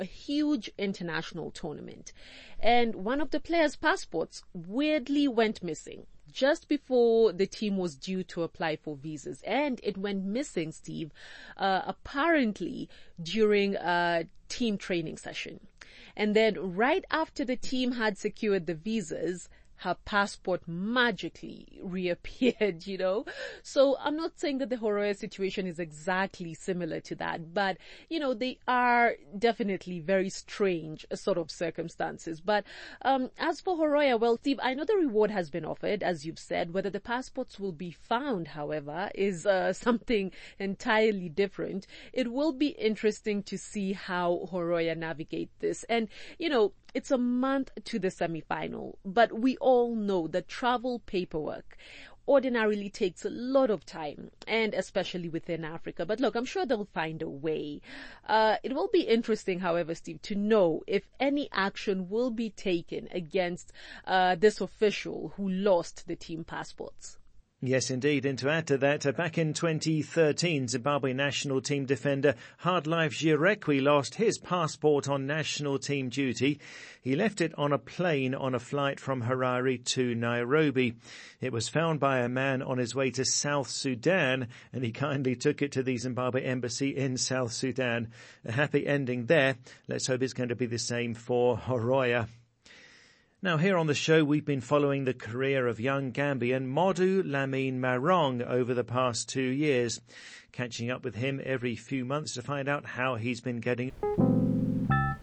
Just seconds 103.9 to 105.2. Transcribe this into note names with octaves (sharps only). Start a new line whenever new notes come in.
G#4
A#2 E3 F#3 G#3 B3 C4
C#2 G5 E6 A6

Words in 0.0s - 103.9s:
huge international tournament. And one of the players' passports weirdly went missing just before the team was due to apply for visas. And it went missing, Steve, uh, apparently during a team training session. And then right after the team had secured the visas, her passport magically reappeared, you know? So I'm not saying that the Horoya situation is exactly similar to that, but, you know, they are definitely very strange sort of circumstances. But, um, as for Horoya, well, Steve, I know the reward has been offered, as you've said. Whether the passports will be found, however, is, uh, something entirely different. It will be interesting to see how Horoya navigate this. And, you know, it's a month to the semi-final, but we all know that travel paperwork ordinarily takes a lot of time and especially within Africa. But look, I'm sure they'll find a way. Uh, it will be interesting, however, Steve, to know if any action will be taken against uh, this official who lost the team passports. Yes, indeed. And to add to that, uh, back in 2013, Zimbabwe national team defender Hardlife Zvirekwi lost his passport on national team duty. He left it on a plane on a flight from Harare to Nairobi. It was found by a man on his way to South Sudan and he kindly took it to the Zimbabwe embassy in South Sudan. A happy ending there. Let's hope it's going to be the same for Horoya. Now here on the show we've been following the career of young Gambian Modou Lamin Marong over the past two years, catching up with him every few months to find out how he's been getting